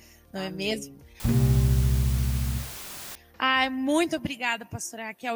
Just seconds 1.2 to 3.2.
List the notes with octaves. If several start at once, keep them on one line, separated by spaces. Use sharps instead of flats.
C2 A#2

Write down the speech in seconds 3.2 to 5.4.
Ai, muito obrigada, pastora Raquel.